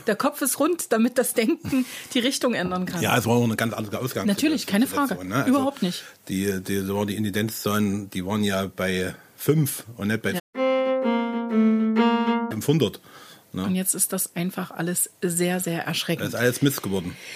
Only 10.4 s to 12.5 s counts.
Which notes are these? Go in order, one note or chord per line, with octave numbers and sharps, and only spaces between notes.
C4
A#3
A3
A#3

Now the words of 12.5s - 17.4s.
500. Ne? Und jetzt ist das einfach alles sehr, sehr erschreckend. Das ist alles Mist geworden.